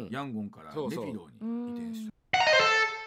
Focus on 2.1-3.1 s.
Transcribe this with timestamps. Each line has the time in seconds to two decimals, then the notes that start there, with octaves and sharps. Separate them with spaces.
2.34 F#5
2.40 A#5
2.47 D#5
2.53 C5
2.59 A4